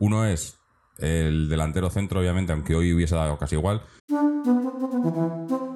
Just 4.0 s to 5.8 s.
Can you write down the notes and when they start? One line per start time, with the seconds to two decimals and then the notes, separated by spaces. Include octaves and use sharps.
4.10 D4
4.44 B3
4.62 C4
4.80 C4
4.92 B3
5.03 E3
5.15 E3
5.49 C4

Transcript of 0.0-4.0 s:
Uno es el delantero centro, obviamente, aunque hoy hubiese dado casi igual,